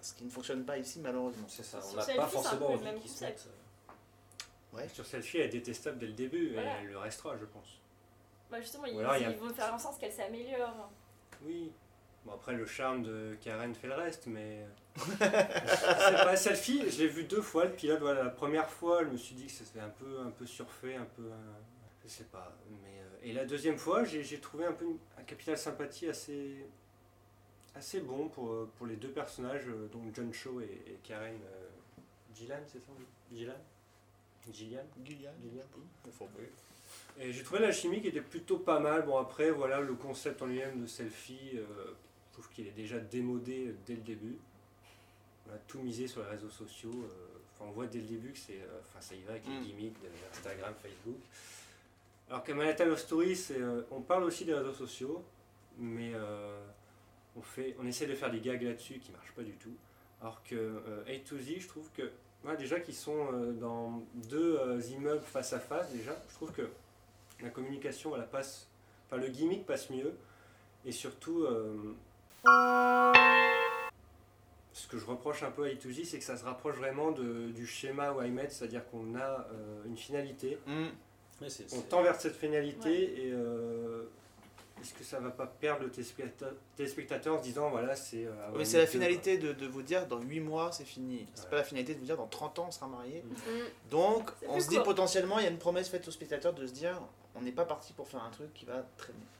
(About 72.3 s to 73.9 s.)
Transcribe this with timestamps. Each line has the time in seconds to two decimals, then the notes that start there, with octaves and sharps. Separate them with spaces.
72.46 B3 C#6 E6 F6
73.15 A#4 C5 A5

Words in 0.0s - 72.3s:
Ce qui ne fonctionne pas ici, malheureusement. C'est ça, on n'a pas forcément envie qu'ils se mettent. euh, Ouais. Sur celle-ci, elle est détestable dès le début, Voilà. et elle le restera, je pense. Bah, justement, ils, alors, a- ils vont faire en sorte qu'elle s'améliore. Oui. Bon, après, le charme de Karen fait le reste, mais... c'est pas selfie, je l'ai vu deux fois, le pilote, voilà, la première fois, je me suis dit que c'était un peu, un peu surfait, un peu... un- Je sais pas, mais... euh, Et la deuxième fois, j'ai j'ai trouvé un peu une- un capital sympathie assez... assez bon pour, euh, pour les deux personnages, euh, donc John Cho et, et Karen euh, Gillan, c'est ça Gillan? Gillian? Gillian, Gillian. Et j'ai trouvé la chimie qui était plutôt pas mal. Bon, après, voilà, le concept en lui-même de selfie, euh, je trouve qu'il est déjà démodé dès le début. On a tout misé sur les réseaux sociaux. euh, Enfin, on voit dès le début que c'est. euh, Enfin, ça y va avec les Mm. gimmicks de Instagram, Facebook. Alors qu'à Manhattan Love Story, euh, on parle aussi des réseaux sociaux, mais euh, on, fait, on essaie de faire des gags là-dessus qui marchent pas du tout. Alors que euh, A to Z, je trouve que. déjà qu'ils sont euh, dans deux immeubles face à face, déjà, je trouve que la communication, voilà, passe. Enfin, le gimmick passe mieux. Et surtout,